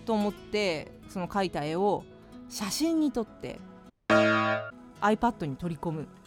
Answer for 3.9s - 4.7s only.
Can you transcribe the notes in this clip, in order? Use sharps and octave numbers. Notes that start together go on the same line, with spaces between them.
A2 D#5 F6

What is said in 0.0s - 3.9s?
と思ってその描いた絵を写真に撮って